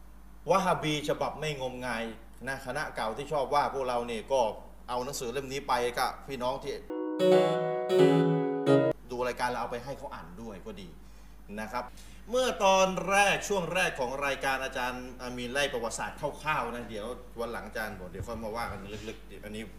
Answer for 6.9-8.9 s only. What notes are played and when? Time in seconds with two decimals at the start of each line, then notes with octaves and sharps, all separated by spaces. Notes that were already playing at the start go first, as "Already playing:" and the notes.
Already playing: D#4 F#4 B4
7.20 F#3
7.32 E3 F#4 B4 D#5 F#5
7.90 F#3
7.99 E3 C#4 G#4 B4 F#5
8.66 C#3 E4 A#4 D#5